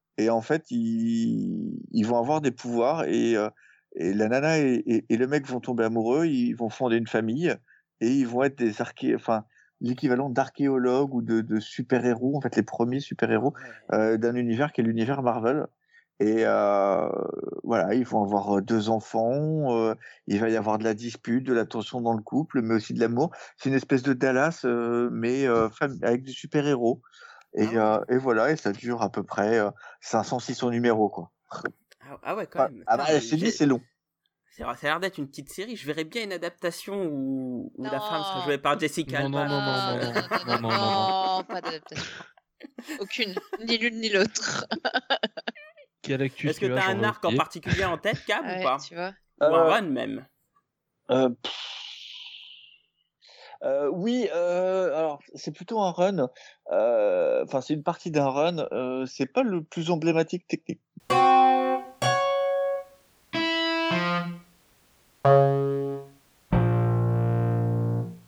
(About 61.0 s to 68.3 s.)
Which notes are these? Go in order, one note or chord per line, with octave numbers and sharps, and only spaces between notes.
C4 F#4
C#5 F#5
E4
F3
C#3
A#2 F3